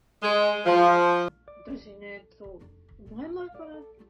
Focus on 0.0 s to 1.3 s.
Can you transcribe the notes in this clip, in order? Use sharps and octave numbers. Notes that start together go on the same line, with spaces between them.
G#3
F3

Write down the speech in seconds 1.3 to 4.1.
私ね、そう、前々から